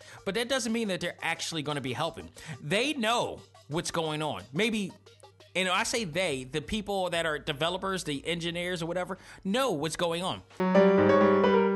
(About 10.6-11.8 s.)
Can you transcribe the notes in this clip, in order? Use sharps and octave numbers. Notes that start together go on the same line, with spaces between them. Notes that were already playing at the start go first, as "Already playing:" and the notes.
Already playing: F#3
G3 D5
G#2
C#5
G3
G3 B4
A#4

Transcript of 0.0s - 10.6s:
But that doesn't mean that they're actually going to be helping. They know what's going on. Maybe and I say they, the people that are developers, the engineers or whatever, know what's going on.